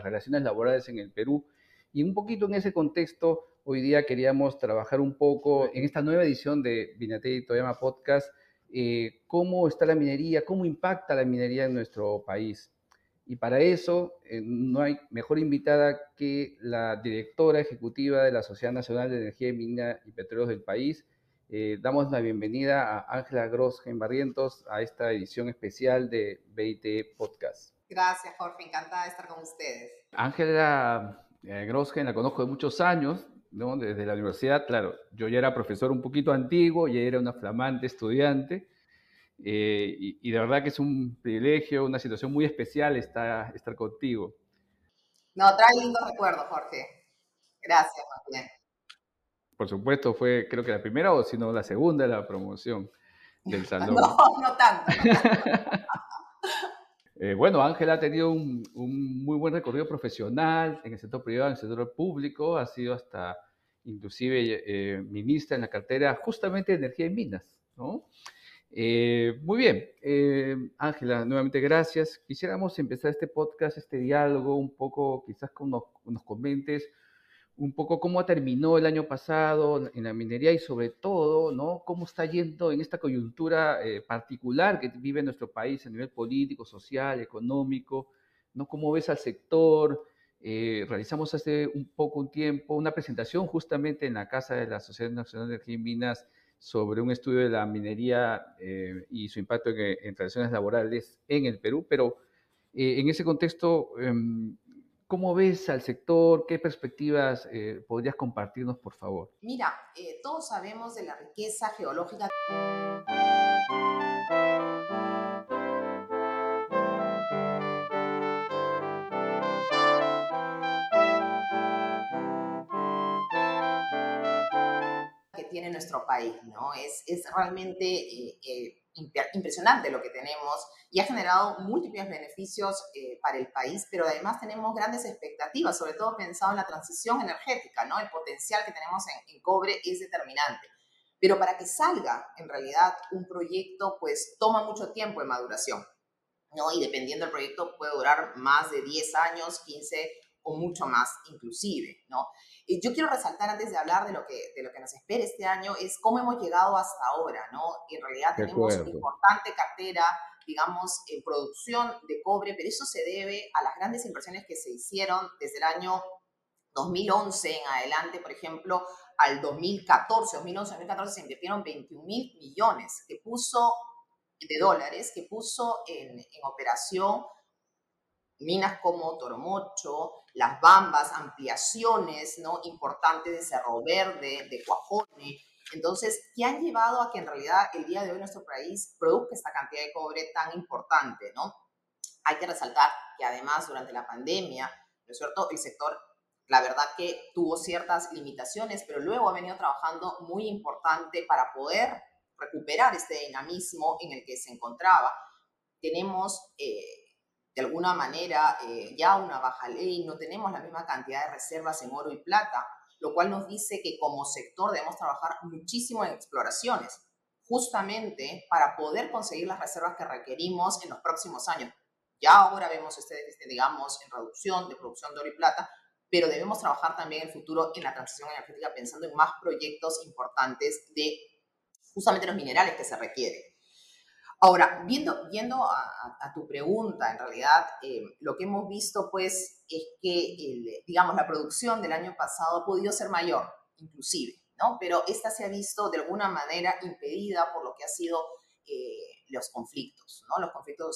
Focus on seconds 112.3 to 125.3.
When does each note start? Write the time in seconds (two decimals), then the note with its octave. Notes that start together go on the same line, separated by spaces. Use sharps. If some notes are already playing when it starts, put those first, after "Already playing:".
Already playing: D5
112.48 E3 G3 E4
113.09 A2 G3 D4 G5
113.69 C3 G3 D4 C6
113.99 A5
114.29 E3 C4 E4 E5
114.59 D5
114.89 A2 G3 E4
115.49 G2 G3 C4 E4 C5
115.80 A4
116.09 A2 A3 C4 E4 A4
116.70 A2 E3 G3 C4 C5
117.00 E5
117.30 G2 D3 G3
117.60 D5
117.90 D3 G3 D4 A4
118.20 A4
118.50 G2 D3 G3 E4 C5
118.81 G4
119.10 C3 E3 G3 D4 A4
119.40 C5
119.70 D3 C4 E4 D5
120.00 E5
120.30 E3 C4 E4 G5
120.61 G5
120.91 A2 G3 E4 E5
121.20 G5
121.50 A2 G3 E4
122.10 C3 E3 G3 E4
122.71 D3 G3 E4 C6
123.31 E3 C4 E4 A5
123.62 G5
123.91 C3 A3 D4
124.22 E5
124.51 D3 C4 E4 G5
124.81 A5